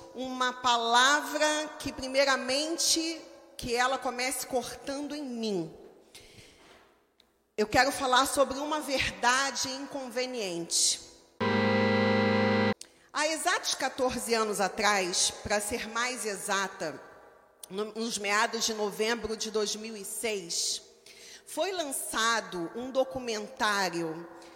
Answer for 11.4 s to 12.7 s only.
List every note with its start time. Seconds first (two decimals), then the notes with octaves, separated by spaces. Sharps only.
11.41 G#2 G3 A#3 C5 B5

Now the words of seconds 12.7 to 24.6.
Há exatos 14 anos atrás, para ser mais exata, nos meados de novembro de 2006, foi lançado um documentário